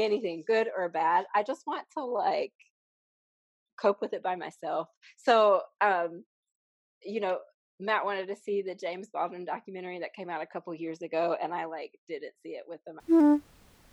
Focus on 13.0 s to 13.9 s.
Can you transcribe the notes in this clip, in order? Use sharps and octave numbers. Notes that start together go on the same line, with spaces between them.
E4
D4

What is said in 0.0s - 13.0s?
anything, good or bad. I just want to like cope with it by myself. So, um, you know, Matt wanted to see the James Baldwin documentary that came out a couple years ago, and I like didn't see it with them.